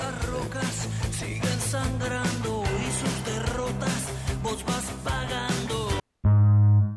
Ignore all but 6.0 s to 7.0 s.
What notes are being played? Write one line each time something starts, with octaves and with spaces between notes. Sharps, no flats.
G#2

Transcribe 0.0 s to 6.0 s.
Las rocas siguen sangrando y sus derrotas vos vas pagando.